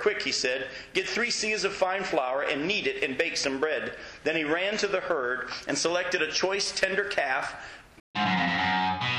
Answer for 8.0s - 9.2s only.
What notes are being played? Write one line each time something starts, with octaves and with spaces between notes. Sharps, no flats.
G#2
F#2
F2
F2
F#2
B2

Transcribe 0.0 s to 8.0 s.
Quick, he said, get three seahs of fine flour and knead it and bake some bread. Then he ran to the herd and selected a choice tender calf